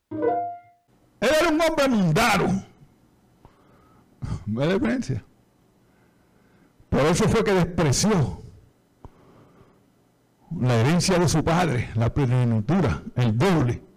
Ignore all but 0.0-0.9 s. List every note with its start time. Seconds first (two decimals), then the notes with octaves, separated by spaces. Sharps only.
0.11 D#4
0.17 D5
0.22 B4
0.28 F5